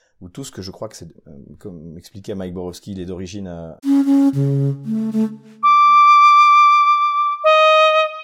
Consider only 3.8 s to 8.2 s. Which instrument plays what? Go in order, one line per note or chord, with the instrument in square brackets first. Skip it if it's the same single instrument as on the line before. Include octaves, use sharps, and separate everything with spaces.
[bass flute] C#4
C#4
C#3
A3
A3
[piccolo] D6
D#5